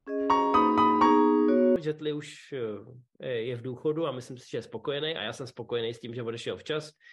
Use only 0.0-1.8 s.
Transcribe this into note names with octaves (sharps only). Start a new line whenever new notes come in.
C#4 G#4 D#5
A#5 C#6
A#3 D#4 G#4 B5 D#6
B5 D#6
B3 D#4 G#4 A#5 C#6
B3 F#4 C#5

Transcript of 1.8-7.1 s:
Jetli už eh, je v důchodu a myslím si, že je spokojený a já jsem spokojený s tím, že odešel včas